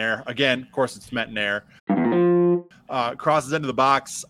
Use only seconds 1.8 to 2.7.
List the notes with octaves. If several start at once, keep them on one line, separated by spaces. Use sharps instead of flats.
G2
E2
A#2
F3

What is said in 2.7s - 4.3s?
Uh, crosses into the box.